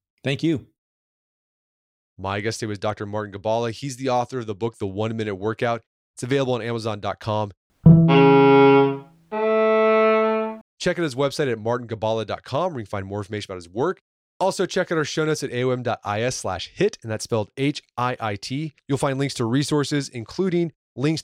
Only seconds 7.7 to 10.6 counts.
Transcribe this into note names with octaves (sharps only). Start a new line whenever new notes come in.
E3
C#3
A3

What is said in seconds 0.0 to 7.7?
Thank you. My guest today was Dr. Martin Gibala. He's the author of the book, The One Minute Workout. It's available on Amazon.com.